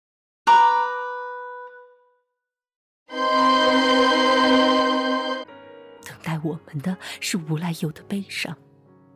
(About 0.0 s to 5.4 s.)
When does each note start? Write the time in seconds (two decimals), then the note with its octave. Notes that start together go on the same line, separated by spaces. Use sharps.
0.47 B4 A#5 D6
3.12 C4 D#4 B4 C6 G6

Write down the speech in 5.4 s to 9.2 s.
等待我们的是无来由的悲伤